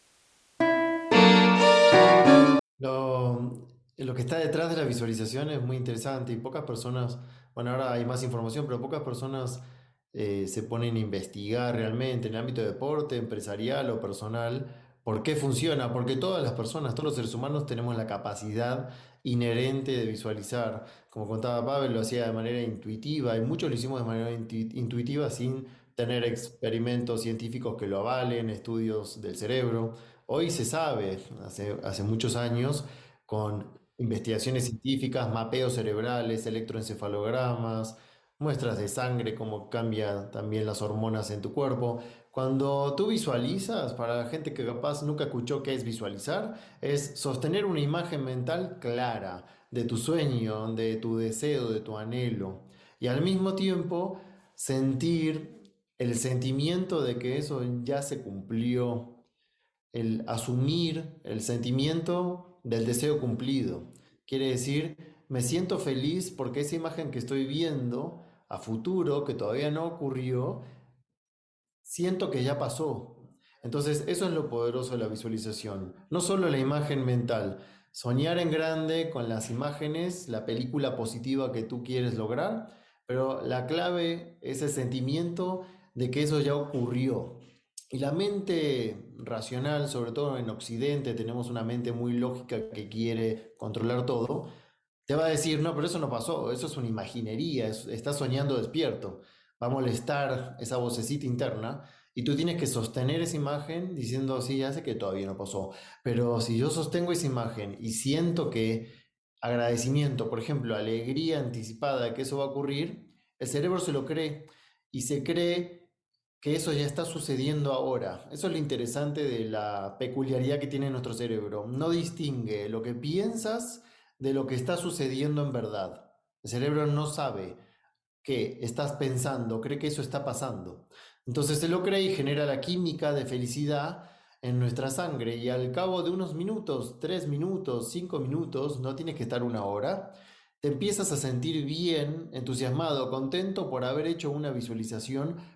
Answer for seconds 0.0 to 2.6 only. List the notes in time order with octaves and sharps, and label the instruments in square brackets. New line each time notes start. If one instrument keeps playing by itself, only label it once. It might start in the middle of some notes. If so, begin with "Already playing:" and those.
[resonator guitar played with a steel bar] E4
[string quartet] F#3 A#3 D4 [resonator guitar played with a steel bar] A4
[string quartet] A#4 D5
[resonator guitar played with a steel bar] E3 F#3 F#4
[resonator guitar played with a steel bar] D3 C#4 [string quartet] D5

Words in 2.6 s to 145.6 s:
No, lo que está detrás de la visualización es muy interesante y pocas personas, bueno, ahora hay más información, pero pocas personas eh, se ponen a investigar realmente en el ámbito de deporte, empresarial o personal por qué funciona, porque todas las personas, todos los seres humanos tenemos la capacidad inherente de visualizar. Como contaba Pavel, lo hacía de manera intuitiva y muchos lo hicimos de manera intuitiva sin tener experimentos científicos que lo avalen, estudios del cerebro. Hoy se sabe, hace, hace muchos años, con investigaciones científicas, mapeos cerebrales, electroencefalogramas, muestras de sangre, cómo cambian también las hormonas en tu cuerpo. Cuando tú visualizas, para la gente que capaz nunca escuchó qué es visualizar, es sostener una imagen mental clara de tu sueño, de tu deseo, de tu anhelo. Y al mismo tiempo sentir el sentimiento de que eso ya se cumplió, el asumir el sentimiento del deseo cumplido. Quiere decir, me siento feliz porque esa imagen que estoy viendo a futuro, que todavía no ocurrió, siento que ya pasó. Entonces, eso es lo poderoso de la visualización. No solo la imagen mental, soñar en grande con las imágenes, la película positiva que tú quieres lograr, pero la clave es el sentimiento de que eso ya ocurrió. Y la mente racional, sobre todo en Occidente, tenemos una mente muy lógica que quiere controlar todo, te va a decir, no, pero eso no pasó, eso es una imaginería, estás soñando despierto, va a molestar esa vocecita interna y tú tienes que sostener esa imagen diciendo, sí, ya sé que todavía no pasó, pero si yo sostengo esa imagen y siento que agradecimiento, por ejemplo, alegría anticipada de que eso va a ocurrir, el cerebro se lo cree y se cree que eso ya está sucediendo ahora. Eso es lo interesante de la peculiaridad que tiene nuestro cerebro. No distingue lo que piensas de lo que está sucediendo en verdad. El cerebro no sabe que estás pensando, cree que eso está pasando. Entonces se lo cree y genera la química de felicidad en nuestra sangre y al cabo de unos minutos, tres minutos, cinco minutos, no tienes que estar una hora, te empiezas a sentir bien, entusiasmado, contento por haber hecho una visualización